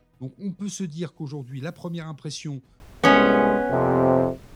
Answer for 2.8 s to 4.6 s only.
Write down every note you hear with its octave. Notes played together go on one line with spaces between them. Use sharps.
C2 G#3 B3 C#4
F2 C3